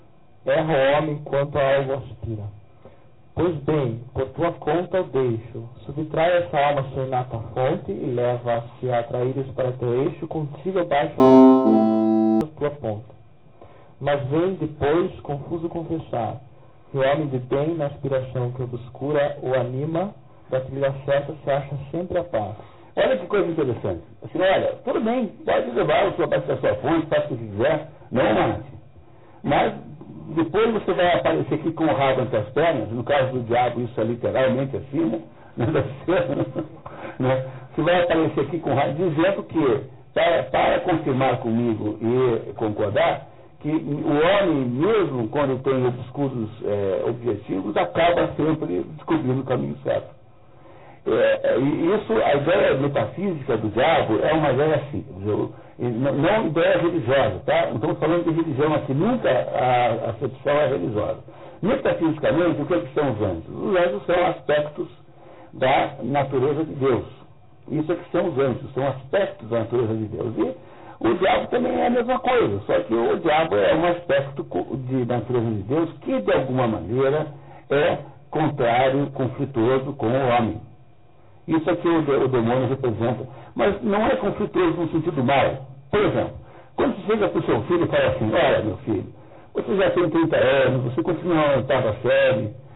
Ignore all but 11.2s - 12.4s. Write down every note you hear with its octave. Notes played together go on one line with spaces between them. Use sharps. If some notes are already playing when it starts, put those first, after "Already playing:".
Already playing: C3
A2